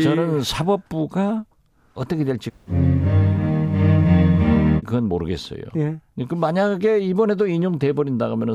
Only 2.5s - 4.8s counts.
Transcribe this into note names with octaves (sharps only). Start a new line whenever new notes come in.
F2 C#3
G2 D#3 G3
D#2 D#3
G2 D#3
F2 D#3 F3
D#2 D#3 G3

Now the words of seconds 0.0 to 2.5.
저는 사법부가 어떻게 될지